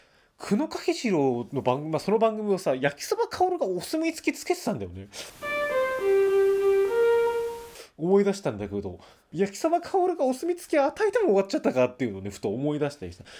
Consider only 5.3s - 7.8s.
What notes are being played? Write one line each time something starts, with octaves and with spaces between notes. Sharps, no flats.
D5
C5
G4
G4
G4
A#4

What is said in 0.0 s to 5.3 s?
久野掛次郎の番組、まあ、その番組をさ、焼きそば香るがお墨付きつけてたんだよね。